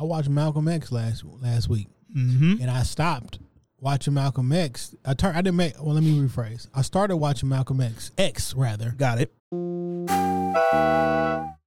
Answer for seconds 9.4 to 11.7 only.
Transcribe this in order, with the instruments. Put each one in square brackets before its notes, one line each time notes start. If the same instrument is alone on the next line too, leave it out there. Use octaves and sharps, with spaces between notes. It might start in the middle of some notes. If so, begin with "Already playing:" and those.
[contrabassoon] F3
[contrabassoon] F#2 [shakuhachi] G5
[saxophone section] B4 C#5 E5
[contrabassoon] D#2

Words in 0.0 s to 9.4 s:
I watched Malcolm X last last week, Mm-hmm. and I stopped watching Malcolm X. I turned. I didn't make. Well, let me rephrase. I started watching Malcolm X X rather Got it.